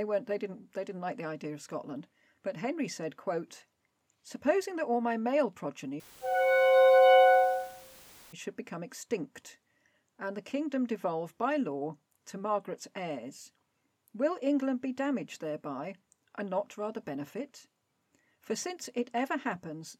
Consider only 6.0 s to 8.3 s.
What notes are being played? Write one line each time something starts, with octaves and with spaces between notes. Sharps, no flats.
C5 F#5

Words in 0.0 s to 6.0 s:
weren't. They didn't. They didn't like the idea of Scotland. But Henry said, "quote Supposing that all my male progeny